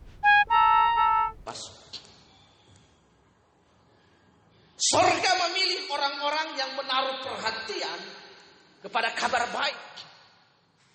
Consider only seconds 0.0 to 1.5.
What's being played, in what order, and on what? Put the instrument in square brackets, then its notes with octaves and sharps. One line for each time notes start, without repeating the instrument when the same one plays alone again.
[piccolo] G#5
[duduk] A4 [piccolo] A#5
[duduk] A4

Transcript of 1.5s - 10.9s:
masuk. Sorga memilih orang-orang yang menaruh perhatian kepada kabar baik.